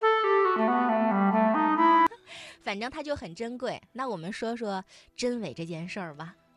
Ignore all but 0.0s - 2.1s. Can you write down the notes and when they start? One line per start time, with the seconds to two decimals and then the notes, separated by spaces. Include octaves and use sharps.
0.02 A4
0.24 G4
0.45 F#4
0.57 A3
0.68 B3
0.89 A3
1.11 G3
1.32 A3
1.54 D#4
1.77 E4